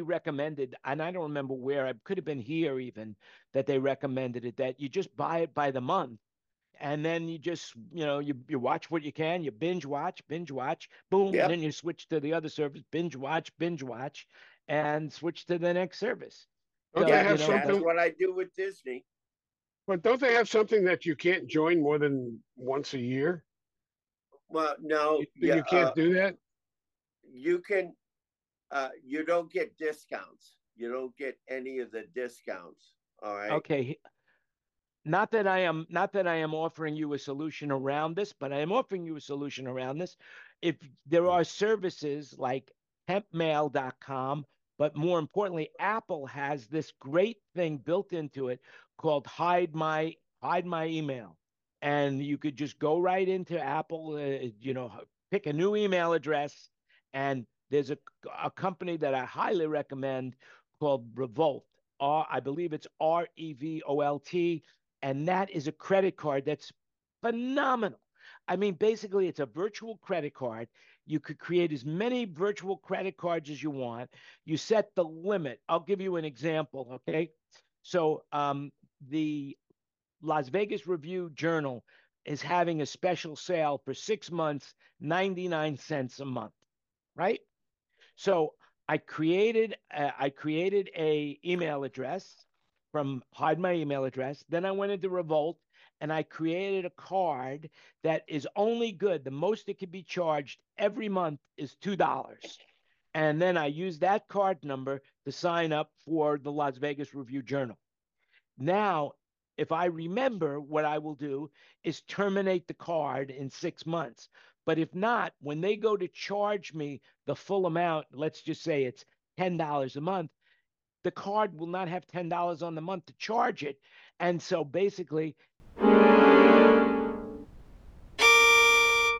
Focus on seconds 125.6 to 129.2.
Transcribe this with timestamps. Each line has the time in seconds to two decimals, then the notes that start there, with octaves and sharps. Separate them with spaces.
125.78 G3 G#3 A#3 C#4 D4 A4
128.19 A#4 D6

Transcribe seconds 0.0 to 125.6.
recommended, and I don't remember where, I could have been here even, that they recommended it, that you just buy it by the month. And then you just, you know, you, you watch what you can, you binge watch, binge watch, boom, Yep. and then you switch to the other service, binge watch, binge watch, and switch to the next service. Don't So, they you have know, That's something? what I do with Disney. But don't they have something that you can't join more than once a year? Well, no, You, yeah, you can't uh, do that. you can. Uh, you don't get discounts. You don't get any of the discounts. All right. Okay. Not that I am not that I am offering you a solution around this, but I am offering you a solution around this. If there are services like tempmail.com, but more importantly, Apple has this great thing built into it called hide my hide my email. And you could just go right into Apple, uh, you know, pick a new email address and there's a, a company that I highly recommend called Revolt. R, I believe it's R E V O L T, and that is a credit card that's phenomenal. I mean, basically, it's a virtual credit card. You could create as many virtual credit cards as you want. You set the limit. I'll give you an example, okay? So, um, the Las Vegas Review Journal is having a special sale for six months, 99 cents a month, right? So I created uh, I created a email address from hide my email address. Then I went into Revolt and I created a card that is only good. The most it could be charged every month is two dollars. And then I use that card number to sign up for the Las Vegas Review Journal. Now, if I remember, what I will do is terminate the card in six months. But if not, when they go to charge me the full amount, let's just say it's $10 a month, the card will not have $10 on the month to charge it. And so basically,